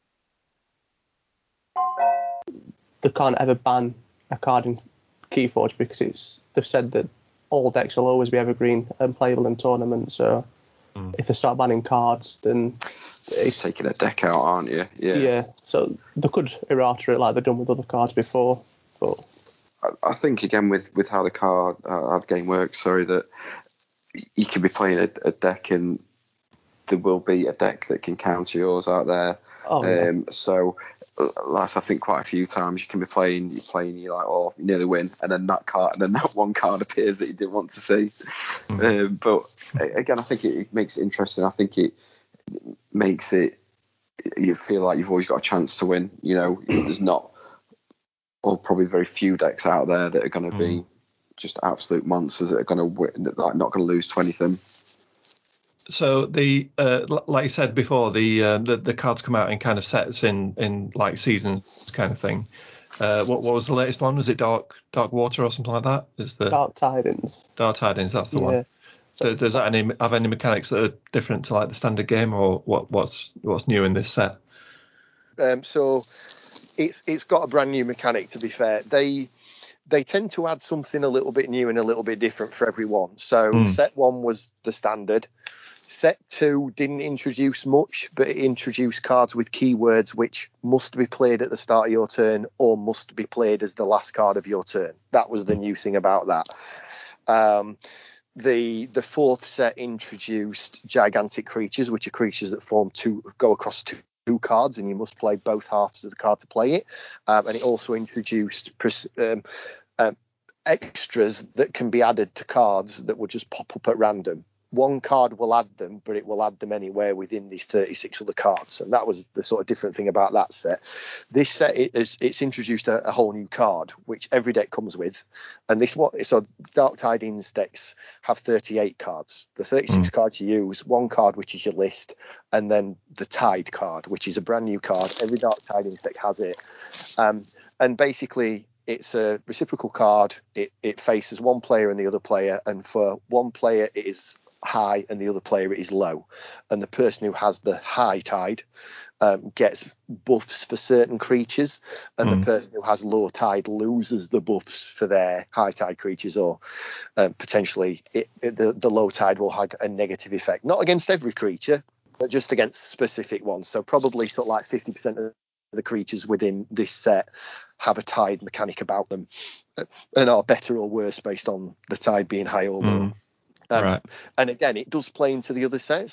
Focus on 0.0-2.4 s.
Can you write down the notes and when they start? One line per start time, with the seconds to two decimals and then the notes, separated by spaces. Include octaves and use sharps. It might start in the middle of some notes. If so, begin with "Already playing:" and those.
1.76 F#5 C6
1.97 C#5 F5 A#5